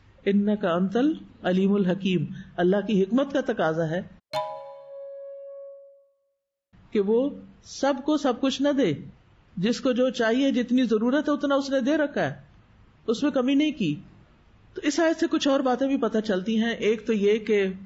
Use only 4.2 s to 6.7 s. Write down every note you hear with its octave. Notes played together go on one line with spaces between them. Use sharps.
C#5 D#5 G#5 B5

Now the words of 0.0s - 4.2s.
ان کا انتل علیم الحکیم اللہ کی حکمت کا تقاضا ہے